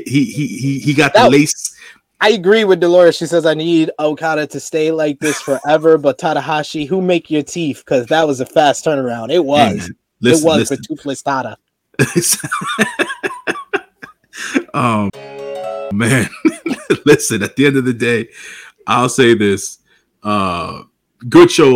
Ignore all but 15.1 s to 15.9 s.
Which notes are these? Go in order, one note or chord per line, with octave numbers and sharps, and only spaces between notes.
C#3 G#3 C#4
C#5
F#5
E5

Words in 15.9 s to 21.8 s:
man, listen. At the end of the day, I'll say this: uh, good show